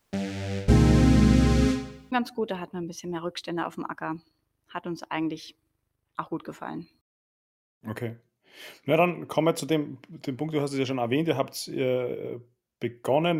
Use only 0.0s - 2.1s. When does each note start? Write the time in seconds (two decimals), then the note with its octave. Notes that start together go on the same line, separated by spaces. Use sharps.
0.13 G2
0.68 C2 A#2 D#3 G#3 C4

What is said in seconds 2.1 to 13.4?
ganz gut. Da hatten wir ein bisschen mehr Rückstände auf dem Acker. Hat uns eigentlich auch gut gefallen. Okay. Na, dann kommen wir zu dem, dem Punkt, du hast es ja schon erwähnt, ihr habt äh, begonnen